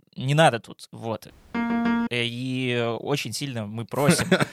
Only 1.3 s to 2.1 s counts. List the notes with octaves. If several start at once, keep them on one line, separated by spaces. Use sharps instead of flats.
A#3
A#3
A#3